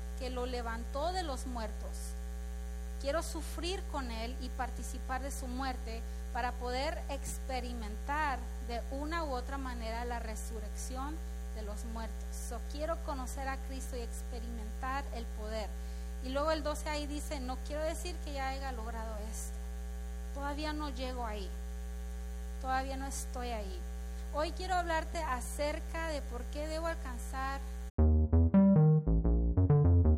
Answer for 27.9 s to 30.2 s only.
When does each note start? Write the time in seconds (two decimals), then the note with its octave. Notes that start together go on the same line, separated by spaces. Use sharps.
27.98 D#2
28.33 E2
28.54 G3
28.76 D#3
29.07 A1
29.24 A#1
29.57 F#2
29.70 D3
29.84 F2
30.05 D#2